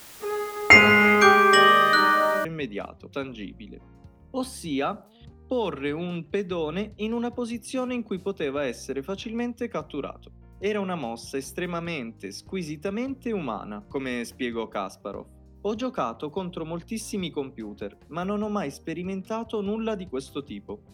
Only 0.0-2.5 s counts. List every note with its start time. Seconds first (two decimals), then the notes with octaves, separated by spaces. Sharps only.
0.21 G#4
0.70 G#3 B6 C7 D#7 F7
1.21 G4 D6 G6 D7
1.53 D#2 D5 D#5 D6 A#6 F#7
1.93 G3 D#4 F#6